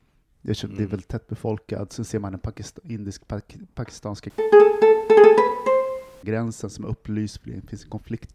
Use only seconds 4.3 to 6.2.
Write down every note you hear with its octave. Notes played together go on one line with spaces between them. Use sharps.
A4
G#4
A4
A4
A4
G#4
A4
B4
C5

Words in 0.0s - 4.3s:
Det är, det är Mm. väldigt tätt befolkat. Sen ser man den pakist- indisk-pakistanska